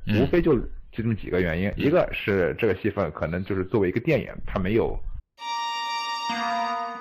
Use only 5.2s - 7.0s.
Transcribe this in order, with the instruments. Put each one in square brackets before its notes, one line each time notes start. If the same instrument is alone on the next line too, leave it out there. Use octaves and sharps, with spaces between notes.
[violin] A#5 [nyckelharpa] D6
[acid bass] A#3 [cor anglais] B3